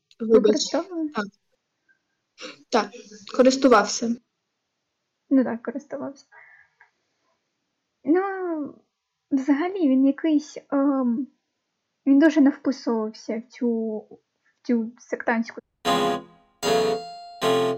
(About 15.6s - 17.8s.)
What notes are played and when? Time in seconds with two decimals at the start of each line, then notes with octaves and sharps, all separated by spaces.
15.85 E2 C#3 F3 G#3 C4
16.63 E2 C#3 F#3 A3 F5
17.42 C3 F3 A3 C#4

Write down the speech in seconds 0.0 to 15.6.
Вибач. Використовував? Так, користувався. Ну так, користувався. Ну, взагалі, він якийсь. Ем, він дуже не вписувався в цю, в цю сектантську